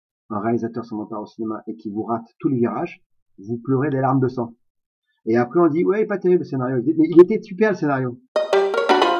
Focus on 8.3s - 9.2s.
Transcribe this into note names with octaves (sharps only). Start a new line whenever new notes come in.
D#5
G3 D5
A#4 C#5
D4 F#4 B5
F3 F4 B5